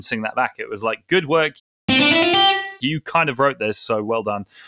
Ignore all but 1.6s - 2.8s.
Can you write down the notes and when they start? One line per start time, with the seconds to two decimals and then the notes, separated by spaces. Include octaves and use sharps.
1.89 C4
2.00 D4
2.11 E4
2.22 F4
2.33 G4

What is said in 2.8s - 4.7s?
You kind of wrote this. So well done.